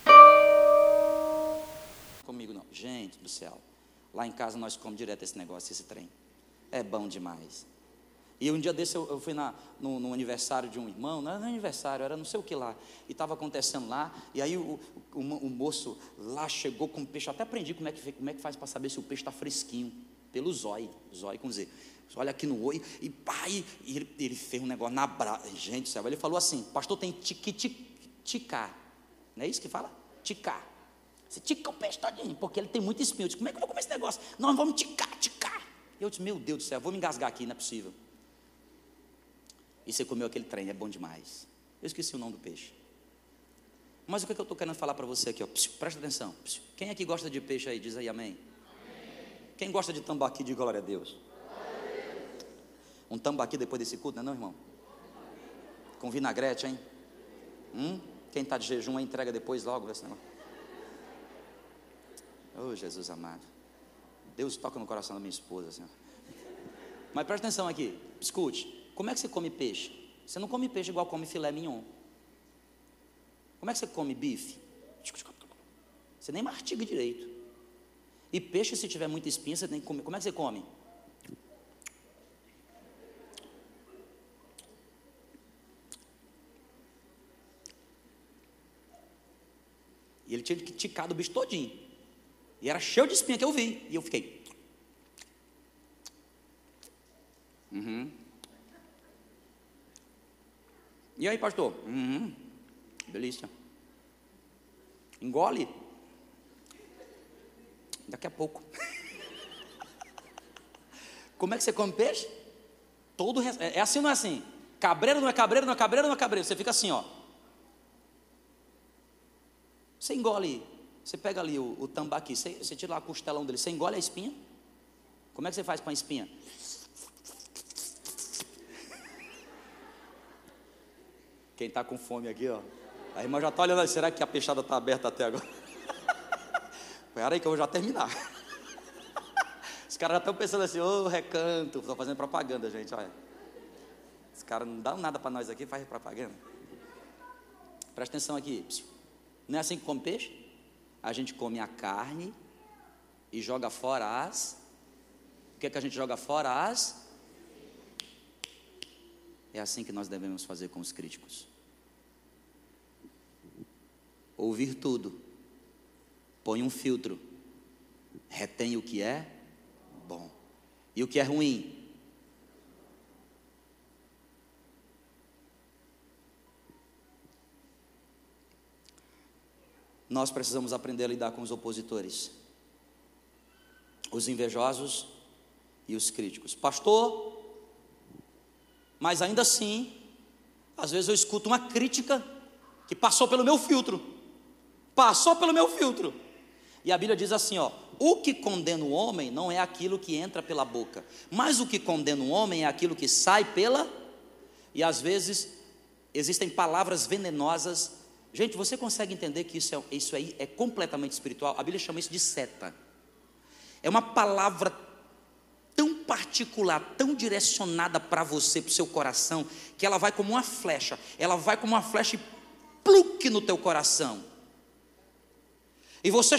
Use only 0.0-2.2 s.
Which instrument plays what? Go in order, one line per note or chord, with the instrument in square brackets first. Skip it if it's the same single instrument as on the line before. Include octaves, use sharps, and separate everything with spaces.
[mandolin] D#4 D5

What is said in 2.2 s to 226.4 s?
comigo não. Gente do céu, lá em casa nós comemos direto esse negócio, esse trem. É bom demais. E um dia desse eu, eu fui na, no, no, aniversário de um irmão, não era aniversário, era não sei o que lá, e estava acontecendo lá, e aí o, o, o, moço lá chegou com peixe, até aprendi como é que, como é que faz para saber se o peixe está fresquinho, pelo zóio, zóio com Z. Olha aqui no oi, e pai, e ele, ele fez um negócio na brasa, gente do céu, ele falou assim, pastor tem tiquitico, ticar. Não é isso que fala? Ticar. Você tica o peixe todinho, porque ele tem muito espinho. Eu disse, como é que eu vou comer esse negócio? Nós vamos ticar, ticar. Eu disse, meu Deus do céu, vou me engasgar aqui, não é possível. E você comeu aquele trem, é bom demais. Eu esqueci o nome do peixe. Mas o que, é que eu estou querendo falar para você aqui? Ó? Psiu, presta atenção. Psiu. Quem aqui gosta de peixe aí? Diz aí amém. amém. Quem gosta de tambaqui, diz glória a Deus. Glória a Deus. Um tambaqui depois desse culto, não é não, irmão? Com vinagrete, hein? Hum? Quem está de jejum entrega depois logo esse negócio. Oh, Jesus amado. Deus toca no coração da minha esposa. Assim. Mas presta atenção aqui. Escute. Como é que você come peixe? Você não come peixe igual come filé mignon. Como é que você come bife? Você nem mastiga direito. E peixe, se tiver muita espinha, você tem que comer. Como é que você come? E ele tinha que ticar do bicho todinho. E era cheio de espinha que eu vi. E eu fiquei. Uhum. E aí, pastor? Uhum. Delícia. Engole. Daqui a pouco. Como é que você come peixe? Todo é, é assim ou não é assim? Cabreiro não é cabreiro, não é cabreiro, não é cabreiro. Você fica assim, ó. Você engole, você pega ali o, o tambaqui, você, você tira lá a costelão dele, você engole a espinha? Como é que você faz com a espinha? Quem está com fome aqui, ó. A irmã já está olhando, será que a peixada está aberta até agora? Espera aí que eu vou já terminar. Os caras já estão pensando assim, ô oh, recanto, estou fazendo propaganda, gente, olha. Os caras não dão nada para nós aqui, faz propaganda. Presta atenção aqui. Não é assim que come peixe? A gente come a carne e joga fora as. O que é que a gente joga fora? As É assim que nós devemos fazer com os críticos. Ouvir tudo, põe um filtro, retém o que é bom e o que é ruim. Nós precisamos aprender a lidar com os opositores, os invejosos e os críticos. Pastor, mas ainda assim, às vezes eu escuto uma crítica que passou pelo meu filtro. Passou pelo meu filtro. E a Bíblia diz assim, ó: "O que condena o homem não é aquilo que entra pela boca, mas o que condena o homem é aquilo que sai pela E às vezes existem palavras venenosas. Gente, você consegue entender que isso, é, isso aí é completamente espiritual? A Bíblia chama isso de seta. É uma palavra tão particular, tão direcionada para você, para o seu coração, que ela vai como uma flecha, ela vai como uma flecha e pluque no teu coração. E você